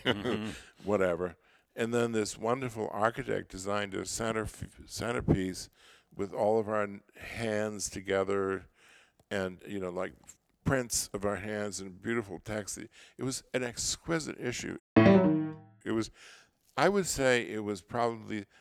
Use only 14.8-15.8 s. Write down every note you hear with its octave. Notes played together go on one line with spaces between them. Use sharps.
A2
G3
F#3
D#3